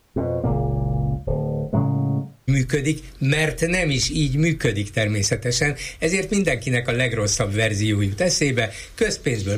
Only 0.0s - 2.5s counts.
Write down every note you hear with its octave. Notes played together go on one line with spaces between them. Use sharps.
F2 B2
F#1 C#2 A#2 A#3
D1
A2 C#3 F#3 G#3